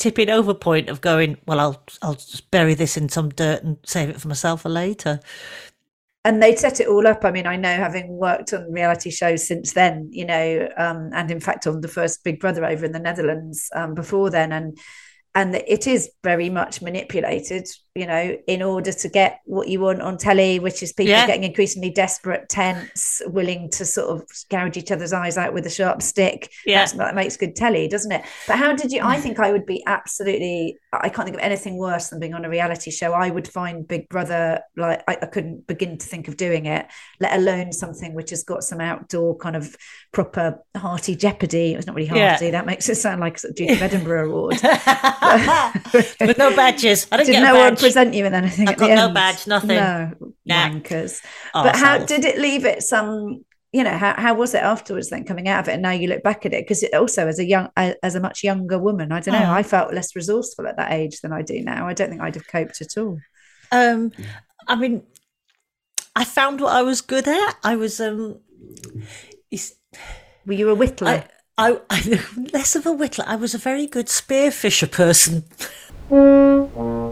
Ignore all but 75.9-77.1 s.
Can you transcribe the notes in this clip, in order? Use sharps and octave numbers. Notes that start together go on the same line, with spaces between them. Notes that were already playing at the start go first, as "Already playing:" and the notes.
C#4
A#2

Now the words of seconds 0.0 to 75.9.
tipping over point of going, well, I'll I'll just bury this in some dirt and save it for myself for later. And they set it all up. I mean, I know having worked on reality shows since then, you know, um, and in fact on the first Big Brother over in the Netherlands um, before then, and and it is very much manipulated, you know, in order to get what you want on telly, which is people Yeah. getting increasingly desperate, tense, willing to sort of gouge each other's eyes out with a sharp stick. Yeah. That makes good telly, doesn't it? But how did you? I think I would be absolutely. I can't think of anything worse than being on a reality show. I would find Big Brother like I, I couldn't begin to think of doing it, let alone something which has got some outdoor kind of proper hearty jeopardy. It's not really Yeah. hearty. That makes it sound like a Duke of Edinburgh award. With no badges. I didn't Did get a badge. Present you with anything? I've at the got no end? badge, nothing. No, Nah. wankers. but how did it leave it some you know how, how was it afterwards then coming out of it and now you look back at it because it also as a young as a much younger woman i don't know Mm. i felt less resourceful at that age than i do now i don't think i'd have coped at all Um, I mean, I found what I was good at. I was um, were you a whittler I, I, I less of a whittler. I was a very good spearfisher person.